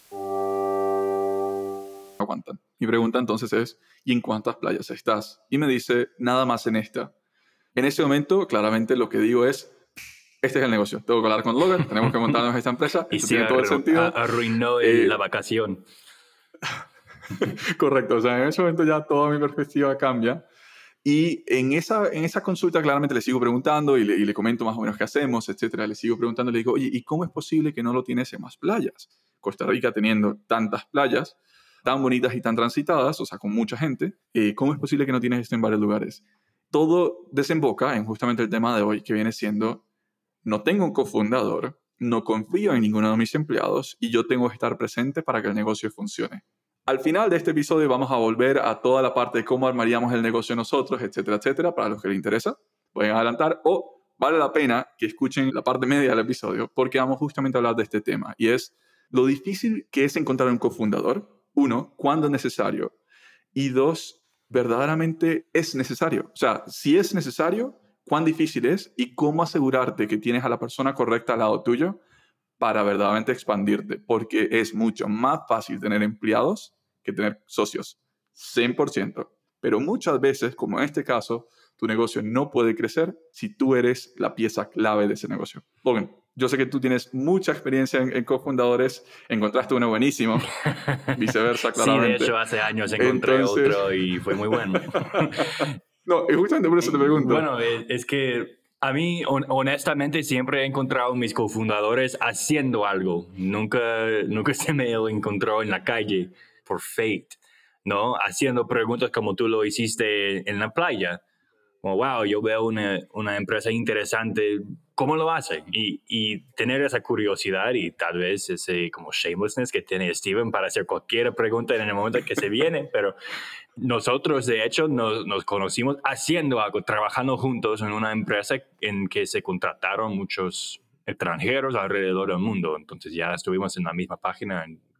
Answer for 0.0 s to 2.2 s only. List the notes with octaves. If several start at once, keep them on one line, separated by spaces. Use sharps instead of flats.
G2 G4